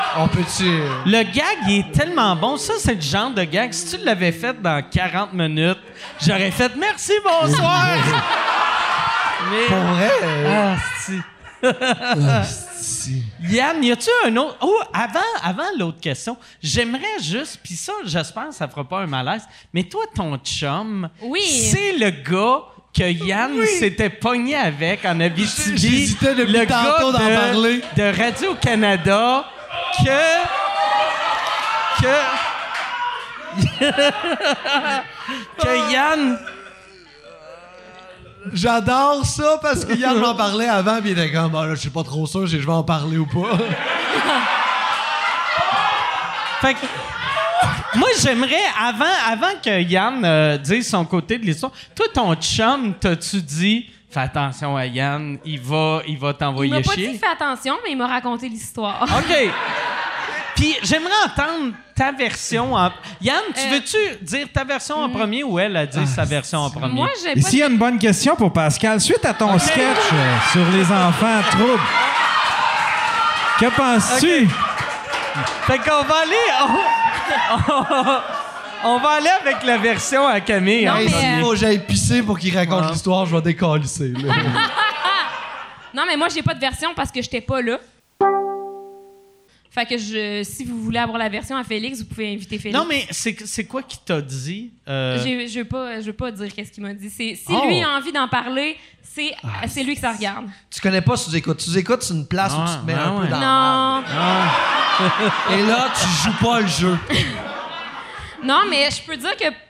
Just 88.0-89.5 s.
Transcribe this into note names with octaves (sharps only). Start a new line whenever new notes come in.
G4